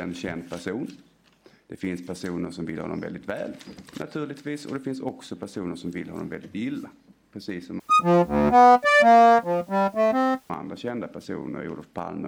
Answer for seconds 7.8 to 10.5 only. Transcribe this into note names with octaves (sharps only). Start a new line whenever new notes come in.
D#6
F3
D2
B3
D5
A#3
F3
G3
A3
C4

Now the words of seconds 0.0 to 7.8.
en känd person. Det finns personer som vill honom väldigt väl, naturligtvis, och det finns också personer som vill honom väldigt illa. Precis som